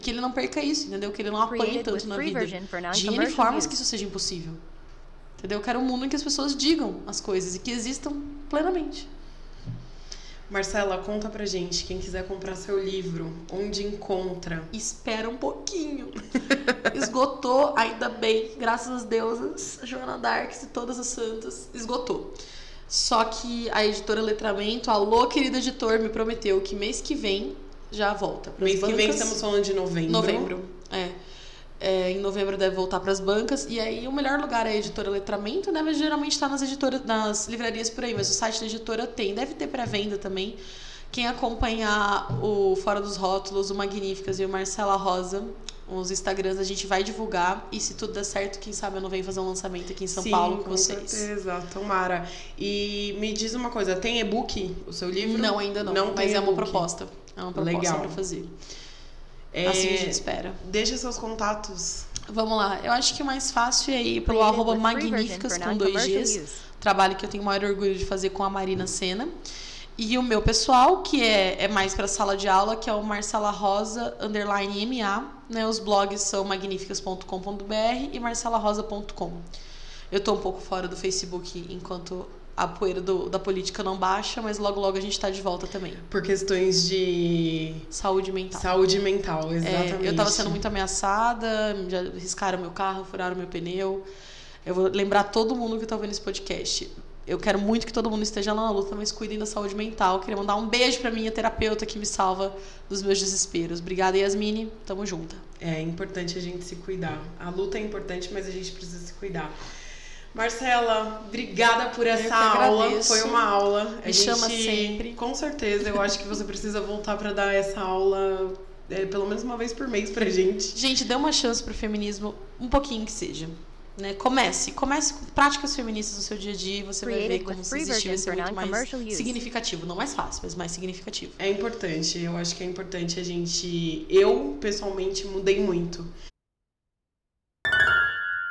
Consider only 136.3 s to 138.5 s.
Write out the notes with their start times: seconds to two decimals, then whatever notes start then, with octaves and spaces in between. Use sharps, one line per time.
137.65 A6
137.72 F#6
137.80 G#6
137.87 F6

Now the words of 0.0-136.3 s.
que ele não perca isso, entendeu? Que ele não apanhe tanto na vida. De N formas que isso seja impossível. Entendeu? Eu quero um mundo em que as pessoas digam as coisas e que existam plenamente. Marcela, conta pra gente, quem quiser comprar seu livro, onde encontra? Espera um pouquinho. Esgotou, ainda bem, graças às deusas, Joana Darks e todas as santas, esgotou. Só que a editora Letramento, alô, querido editor, me prometeu que mês que vem já volta. Mês bancas. que vem estamos falando de novembro. Novembro, é. Em novembro deve voltar para as bancas. E aí o melhor lugar é a editora Letramento, né? Mas geralmente está nas editoras, nas livrarias por aí. Mas o site da editora tem, deve ter pré-venda também. Quem acompanhar o Fora dos Rótulos, o Magníficas e o Marcela Rosa, os Instagrams a gente vai divulgar e se tudo der certo, quem sabe eu não venho fazer um lançamento aqui em São Sim, Paulo com, com vocês. certeza, tomara. E me diz uma coisa, tem e-book o seu livro? Não, ainda não, não mas é uma proposta. É uma proposta para fazer. É, assim a gente espera. Deixa seus contatos. Vamos lá. Eu acho que o mais fácil é ir pelo arroba magníficas com dois dias. Trabalho que eu tenho o maior orgulho de fazer com a Marina Sena. E o meu pessoal, que é, é mais para sala de aula, que é o Marcela Rosa, underline MA. Né? Os blogs são magníficas.com.br e marcelarosa.com. Eu tô um pouco fora do Facebook enquanto a poeira do, da política não baixa, mas logo logo a gente está de volta também. Por questões de saúde mental. Saúde mental, exatamente. É, eu estava sendo muito ameaçada, já riscaram meu carro, furaram meu pneu. Eu vou lembrar todo mundo que está ouvindo esse podcast. Eu quero muito que todo mundo esteja lá na luta, mas cuidem da saúde mental. Queria mandar um beijo para minha terapeuta que me salva dos meus desesperos. Obrigada, Yasmine. Tamo junto. É importante a gente se cuidar. A luta é importante, mas a gente precisa se cuidar. Marcela, obrigada por essa aula. Foi uma aula. Me a gente, chama sempre. Com certeza, eu acho que você precisa voltar para dar essa aula é, pelo menos uma vez por mês pra gente. Gente, dê uma chance pro feminismo, um pouquinho que seja. Né? Comece, comece com práticas feministas no seu dia a dia e você vai ver como se existir vai ser muito mais significativo, não mais fácil, mas mais significativo. É importante, eu acho que é importante a gente, eu pessoalmente mudei muito